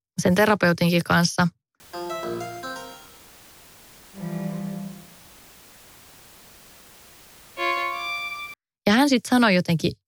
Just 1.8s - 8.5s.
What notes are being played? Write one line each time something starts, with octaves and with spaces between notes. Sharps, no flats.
F3
E5
A#1
F5
C4
A#4
E3 F3 G3
F4 C#5
D6